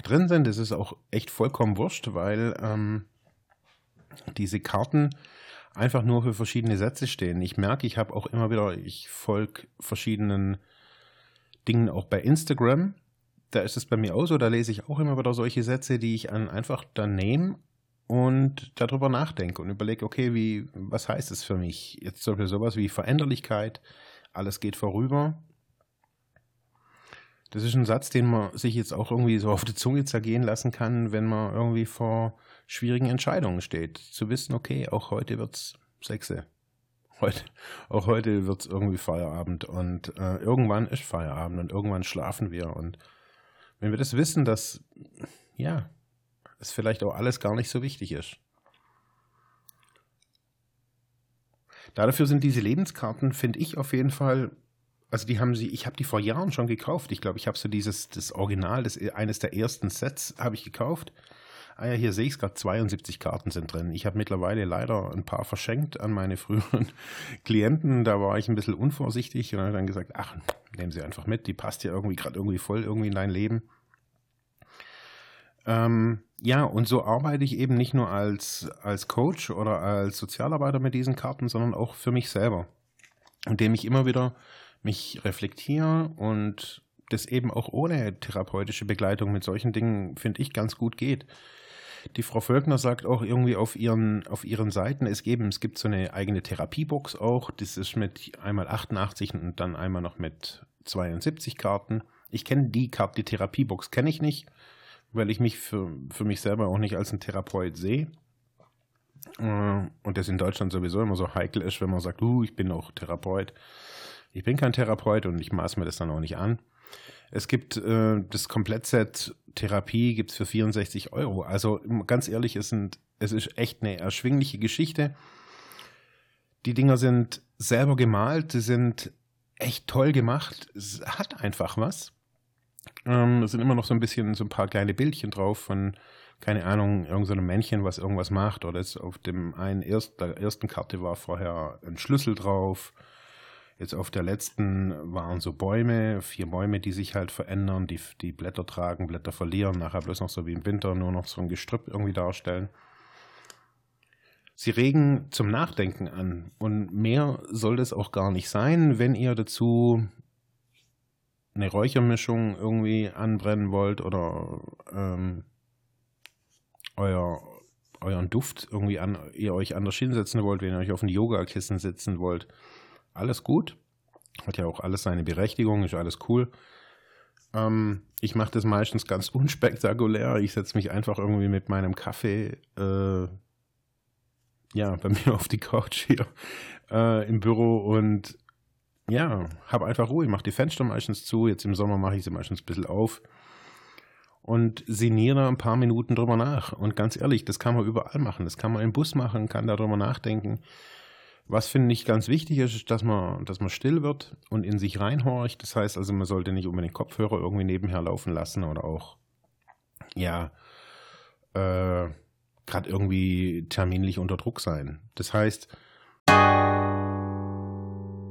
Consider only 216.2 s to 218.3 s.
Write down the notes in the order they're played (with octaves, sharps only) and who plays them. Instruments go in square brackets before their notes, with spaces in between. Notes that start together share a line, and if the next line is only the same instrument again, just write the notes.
[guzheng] G2 F#4 G#4 D#5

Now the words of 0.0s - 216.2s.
drin sind. Das ist auch echt vollkommen wurscht, weil ähm, diese Karten einfach nur für verschiedene Sätze stehen. Ich merke, ich habe auch immer wieder, ich folge verschiedenen Dingen auch bei Instagram. Da ist es bei mir auch so, da lese ich auch immer wieder solche Sätze, die ich an einfach dann nehme und darüber nachdenke und überlege, okay, wie, was heißt es für mich? Jetzt zum Beispiel sowas wie Veränderlichkeit, alles geht vorüber. Das ist ein Satz, den man sich jetzt auch irgendwie so auf die Zunge zergehen lassen kann, wenn man irgendwie vor schwierigen Entscheidungen steht. Zu wissen, okay, auch heute wird's Sechse. Heute, auch heute wird's irgendwie Feierabend und äh, irgendwann ist Feierabend und irgendwann schlafen wir. Und wenn wir das wissen, dass ja, es vielleicht auch alles gar nicht so wichtig ist. Dafür sind diese Lebenskarten, finde ich auf jeden Fall, also die haben sie, ich habe die vor Jahren schon gekauft. Ich glaube, ich habe so dieses, das Original, das eines der ersten Sets habe ich gekauft. Ah ja, hier sehe ich es gerade, 72 Karten sind drin. Ich habe mittlerweile leider ein paar verschenkt an meine früheren Klienten. Da war ich ein bisschen unvorsichtig und habe dann gesagt, ach, nehmen Sie einfach mit, die passt ja irgendwie gerade irgendwie voll irgendwie in dein Leben. Ähm, ja, und so arbeite ich eben nicht nur als, als Coach oder als Sozialarbeiter mit diesen Karten, sondern auch für mich selber. Indem ich immer wieder mich reflektiere und das eben auch ohne therapeutische Begleitung mit solchen Dingen, finde ich, ganz gut geht. Die Frau Völkner sagt auch irgendwie auf ihren, auf ihren Seiten, es geben, es gibt so eine eigene Therapiebox auch, das ist mit einmal 88 und dann einmal noch mit 72 Karten. Ich kenne die Karte, die Therapiebox kenne ich nicht weil ich mich für, für mich selber auch nicht als ein Therapeut sehe. Äh, und das in Deutschland sowieso immer so heikel ist, wenn man sagt, uh, ich bin auch Therapeut. Ich bin kein Therapeut und ich maß mir das dann auch nicht an. Es gibt äh, das Komplettset Therapie gibt's für 64 Euro. Also ganz ehrlich, es, sind, es ist echt eine erschwingliche Geschichte. Die Dinger sind selber gemalt, sie sind echt toll gemacht. Es hat einfach was. Ähm, es sind immer noch so ein bisschen so ein paar kleine Bildchen drauf von, keine Ahnung, irgendeinem so Männchen, was irgendwas macht. Oder ist auf dem einen erst, der ersten Karte war vorher ein Schlüssel drauf. Jetzt auf der letzten waren so Bäume, vier Bäume, die sich halt verändern, die, die Blätter tragen, Blätter verlieren, nachher bloß noch so wie im Winter nur noch so ein Gestrüpp irgendwie darstellen. Sie regen zum Nachdenken an. Und mehr soll das auch gar nicht sein, wenn ihr dazu eine Räuchermischung irgendwie anbrennen wollt oder ähm, euer, euren Duft irgendwie an, ihr euch anders hinsetzen wollt, wenn ihr euch auf ein Yogakissen sitzen wollt, alles gut. Hat ja auch alles seine Berechtigung, ist alles cool. Ähm, ich mache das meistens ganz unspektakulär. Ich setze mich einfach irgendwie mit meinem Kaffee äh, ja, bei mir auf die Couch hier äh, im Büro und ja, habe einfach Ruhe, mache die Fenster meistens zu, jetzt im Sommer mache ich sie meistens ein bisschen auf und sinniere ein paar Minuten drüber nach. Und ganz ehrlich, das kann man überall machen. Das kann man im Bus machen, kann darüber nachdenken. Was finde ich ganz wichtig ist, dass man, dass man still wird und in sich reinhorcht. Das heißt also, man sollte nicht unbedingt Kopfhörer irgendwie nebenher laufen lassen oder auch, ja, äh, gerade irgendwie terminlich unter Druck sein. Das heißt,